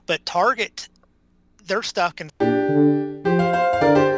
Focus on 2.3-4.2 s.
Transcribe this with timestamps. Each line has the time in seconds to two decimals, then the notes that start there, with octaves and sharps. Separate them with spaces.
2.40 A#2 D4 G4
2.69 D3
3.25 F3 G4 C5
3.39 C5 F5
3.53 C5 F5
3.73 F5
3.81 D3 A#4 D5
3.95 G4 C5